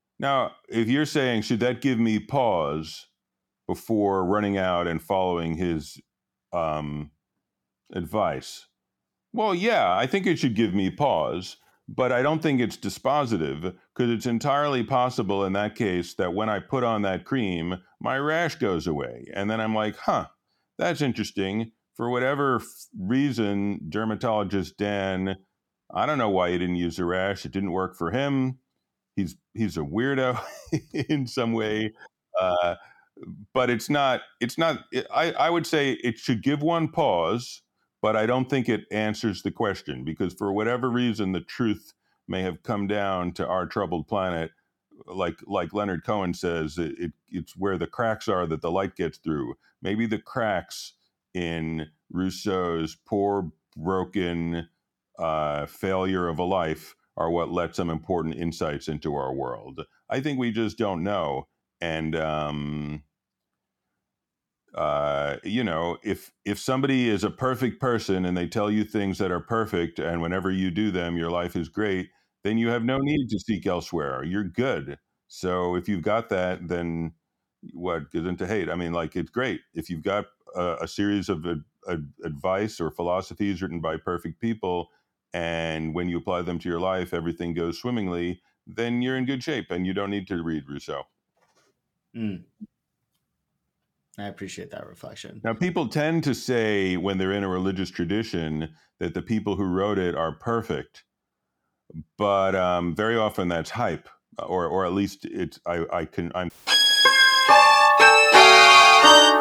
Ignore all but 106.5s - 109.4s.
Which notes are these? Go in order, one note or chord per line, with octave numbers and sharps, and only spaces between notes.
G#6
C5
D5 G#5 A5 C#6
A4 G5 E6
A3 F#4 F5 G5 G#5 D#6
D4 D#4 A#5 G6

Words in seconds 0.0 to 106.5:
now, if you're saying should that give me pause before running out and following his um, advice? Well, yeah, I think it should give me pause, but I don't think it's dispositive because it's entirely possible in that case that when I put on that cream, my rash goes away. And then I'm like, huh, that's interesting. For whatever reason, dermatologist Dan, I don't know why he didn't use the rash. It didn't work for him. He's he's a weirdo in some way. Uh, but it's not it's not I, I would say it should give one pause but i don't think it answers the question because for whatever reason the truth may have come down to our troubled planet like like leonard cohen says it, it, it's where the cracks are that the light gets through maybe the cracks in rousseau's poor broken uh, failure of a life are what let some important insights into our world i think we just don't know and um, uh, you know, if if somebody is a perfect person and they tell you things that are perfect, and whenever you do them, your life is great, then you have no need to seek elsewhere. You're good. So if you've got that, then what goes into hate? I mean, like it's great if you've got a, a series of ad, ad, advice or philosophies written by perfect people, and when you apply them to your life, everything goes swimmingly. Then you're in good shape, and you don't need to read Rousseau. Mm. I appreciate that reflection. Now, people tend to say when they're in a religious tradition that the people who wrote it are perfect, but um, very often that's hype, or or at least it's I, I can I'm